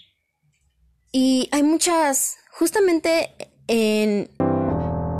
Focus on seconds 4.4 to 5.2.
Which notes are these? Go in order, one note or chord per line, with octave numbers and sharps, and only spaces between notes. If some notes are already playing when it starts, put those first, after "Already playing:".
Already playing: G2 E3 G3 C4
E1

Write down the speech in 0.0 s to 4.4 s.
Y hay muchas justamente en,